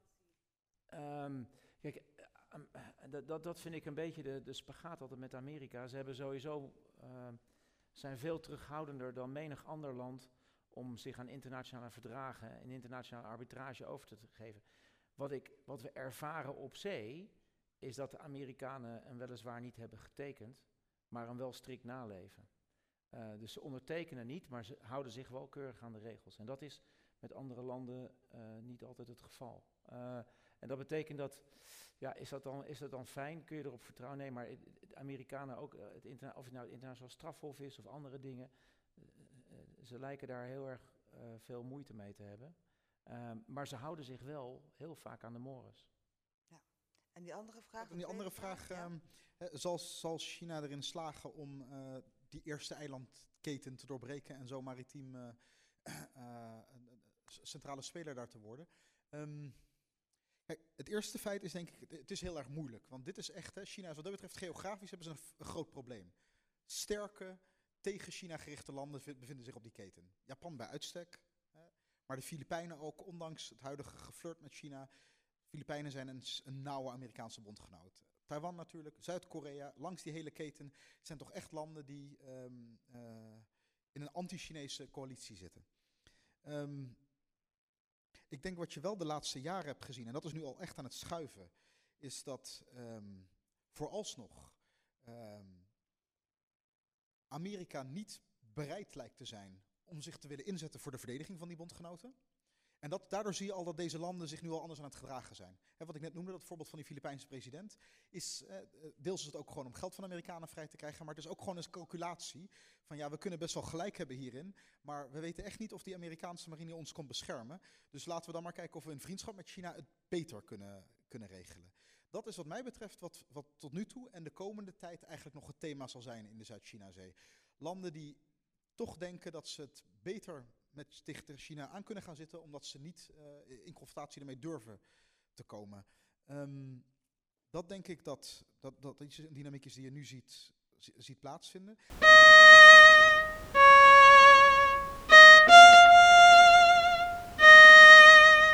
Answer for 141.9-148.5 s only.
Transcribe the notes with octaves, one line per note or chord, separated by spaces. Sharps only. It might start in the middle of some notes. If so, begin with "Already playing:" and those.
D#5
C#5
D#5
F5
F5
D#5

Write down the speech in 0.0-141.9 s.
Ehm, kijk, eh, ehm, eh, dat- dat, dat vind ik een beetje de, de spagaat altijd met Amerika. Ze hebben sowieso, ehm, zijn veel terughoudender dan menig ander land om zich aan internationale verdragen en internationale arbitrage over te geven. Wat, ik, wat we ervaren op zee, is dat de Amerikanen hem weliswaar niet hebben getekend, maar hem wel strikt naleven. Eh, dus ze ondertekenen niet, maar ze houden zich wel keurig aan de regels. En dat is met andere landen eh, niet altijd het geval. Eh, en dat betekent dat, ja, is dat, dan, is dat dan fijn? Kun je erop vertrouwen? Nee, maar de Amerikanen ook, het of het nou het internationaal strafhof is of andere dingen, ze lijken daar heel erg veel moeite mee te hebben. Ehm, maar ze houden zich wel heel vaak aan de mores. En die andere vraag? En die andere vraag, ja. ehm, hè, zal, zal China erin slagen om eh, die eerste eilandketen te doorbreken en zo maritiem eh, eh, een centrale speler daar te worden. Ehm, kijk, het eerste feit is denk ik, het is heel erg moeilijk. Want dit is echt, hè, China is wat dat betreft geografisch hebben ze een, een groot probleem. Sterke, tegen China gerichte landen bevinden zich op die keten. Japan bij uitstek, maar de Filipijnen ook, ondanks het huidige geflirt met China. Filipijnen zijn een, nauwe Amerikaanse bondgenoot. Taiwan natuurlijk, Zuid-Korea, langs die hele keten zijn toch echt landen die ehm, eh, in een anti-Chinese coalitie zitten. Ehm, ik denk wat je wel de laatste jaren hebt gezien, en dat is nu al echt aan het schuiven, is dat um, vooralsnog Amerika niet bereid lijkt te zijn om zich te willen inzetten voor de verdediging van die bondgenoten. En dat, daardoor zie je al dat deze landen zich nu al anders aan het gedragen zijn. wat ik net noemde, dat voorbeeld van die Filipijnse president, is eh, deels is het ook gewoon om geld van Amerikanen vrij te krijgen, maar het is ook gewoon een calculatie van ja, we kunnen best wel gelijk hebben hierin, maar we weten echt niet of die Amerikaanse marine ons kon beschermen. Dus laten we dan maar kijken of we in vriendschap met China het beter kunnen, kunnen regelen. Dat is wat mij betreft wat, wat tot nu toe en de komende tijd eigenlijk nog het thema zal zijn in de Zuid-China-zee. Landen die toch denken dat ze het beter met tegen China aan kunnen gaan zitten, omdat ze niet uh, in confrontatie ermee durven te komen. Um, dat denk ik dat, dat, dat een dynamiek is die je nu ziet, ziet plaatsvinden.